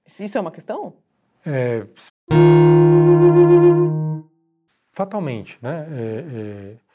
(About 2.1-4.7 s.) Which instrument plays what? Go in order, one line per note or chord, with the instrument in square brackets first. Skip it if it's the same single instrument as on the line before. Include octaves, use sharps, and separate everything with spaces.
[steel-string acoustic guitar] D#3 [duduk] F4